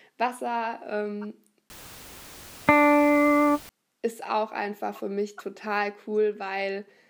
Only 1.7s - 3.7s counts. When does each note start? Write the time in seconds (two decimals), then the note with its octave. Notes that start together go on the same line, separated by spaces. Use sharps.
2.69 D4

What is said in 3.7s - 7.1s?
ist auch einfach für mich total cool, weil